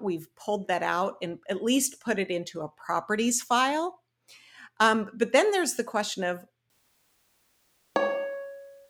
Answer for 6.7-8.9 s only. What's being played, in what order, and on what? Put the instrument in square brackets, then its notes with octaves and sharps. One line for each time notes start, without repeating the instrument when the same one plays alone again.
[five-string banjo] C#5